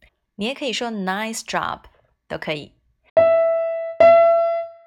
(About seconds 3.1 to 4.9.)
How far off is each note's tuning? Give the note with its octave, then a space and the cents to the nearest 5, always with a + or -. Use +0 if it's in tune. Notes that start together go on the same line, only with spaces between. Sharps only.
E5 +0
E5 +30